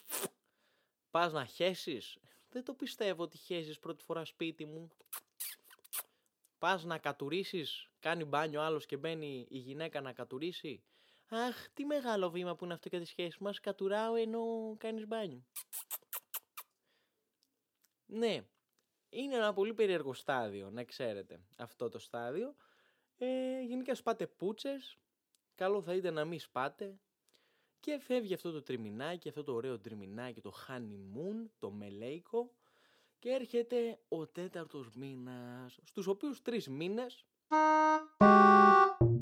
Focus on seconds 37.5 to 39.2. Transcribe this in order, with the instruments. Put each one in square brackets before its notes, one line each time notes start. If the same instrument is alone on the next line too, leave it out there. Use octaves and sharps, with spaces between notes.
[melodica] D#4
[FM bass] G#3 [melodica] F#4 G4
[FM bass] A#2